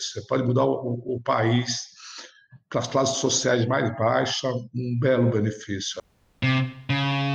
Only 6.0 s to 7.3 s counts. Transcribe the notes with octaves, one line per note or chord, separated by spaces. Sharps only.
C3
C#3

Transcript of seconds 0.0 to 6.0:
Você pode mudar o, o país para as classes sociais mais baixas, um belo benefício.